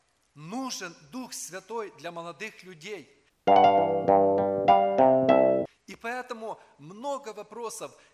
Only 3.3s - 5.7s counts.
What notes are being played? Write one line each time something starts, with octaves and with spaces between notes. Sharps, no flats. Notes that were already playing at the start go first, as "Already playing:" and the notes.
G2 F5
F#5
F5
E3
G2
G3
G3 F5
C3
C2 E5